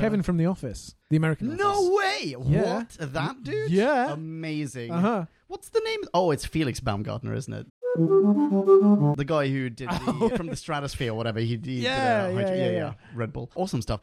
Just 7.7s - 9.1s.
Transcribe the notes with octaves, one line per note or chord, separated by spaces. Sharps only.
B4
E3
G4
G#3
D4
G3
G4
G#3
D3